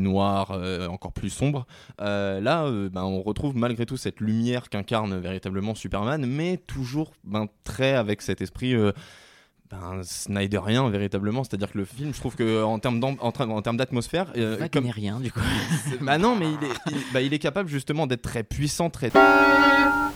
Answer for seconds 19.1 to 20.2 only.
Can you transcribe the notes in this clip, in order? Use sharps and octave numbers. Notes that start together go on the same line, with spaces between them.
C#4 D4 G4 E5 G5 G#5 A#5 F6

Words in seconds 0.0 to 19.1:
noir, encore plus sombre. Là, ben, on retrouve malgré tout cette lumière qu'incarne véritablement Superman, mais toujours ben, très avec cet esprit. Ben, Snyderien véritablement, c'est-à-dire que le film, je trouve que en termes d'am- en, tra- en termes d'atmosphère, euh, comme, rien du coup. bah non, mais il est, il, bah, il est capable justement d'être très puissant, très